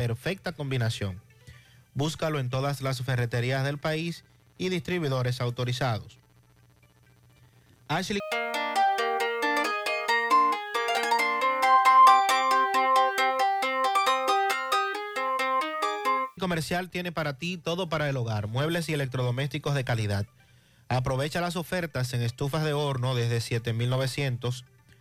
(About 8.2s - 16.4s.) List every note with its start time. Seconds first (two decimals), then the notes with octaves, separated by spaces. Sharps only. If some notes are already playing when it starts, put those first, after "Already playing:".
Already playing: D#5
8.32 A#3
8.54 D4
8.76 G4
8.98 A#3
9.20 A#3
9.42 D4
9.57 D5
9.64 G#4 D#5
9.86 A#3 D#5
10.08 A#3 A#5
10.30 D4 C6
10.52 G#4
10.74 A#3 D6
10.88 F5
10.95 A#3 G5
11.03 G#5
11.11 A#5
11.19 D4 C6
11.41 C4
11.62 G4 C6
11.85 C4 C6
12.07 G4 D6
12.29 C4 D6
12.51 G4
12.74 C4
12.96 G4
13.18 C4
13.39 G4
13.62 C4
13.84 G4
13.95 D6
14.06 C4 D#6
14.28 G4 D#6
14.50 C4 F6
14.72 G4 D#6
14.95 G#4
15.16 C4
15.39 C4
15.61 D#4
15.82 G#4 D6
16.05 C4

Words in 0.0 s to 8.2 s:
perfecta combinación. Búscalo en todas las ferreterías del país y distribuidores autorizados. Ashley